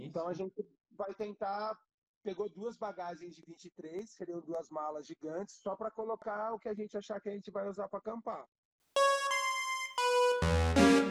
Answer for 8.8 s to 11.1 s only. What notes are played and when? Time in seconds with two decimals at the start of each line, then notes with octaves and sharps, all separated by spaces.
8.96 C#5
9.31 C6
9.98 B4
10.42 E2
10.76 G3 A#3 C#4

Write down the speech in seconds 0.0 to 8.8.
Então a gente vai tentar pegou duas bagagens de 23, seriam duas malas gigantes, só para colocar o que a gente achar que a gente vai usar para acampar.